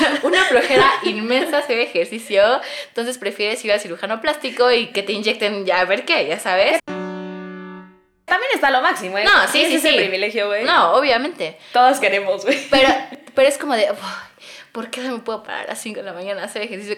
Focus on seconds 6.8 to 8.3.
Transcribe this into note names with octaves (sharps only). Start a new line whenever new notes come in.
F#3 D4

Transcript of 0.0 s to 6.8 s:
una flojera inmensa hacer ejercicio. Entonces prefieres ir al cirujano plástico y que te inyecten ya a ver qué, ya Que sabes.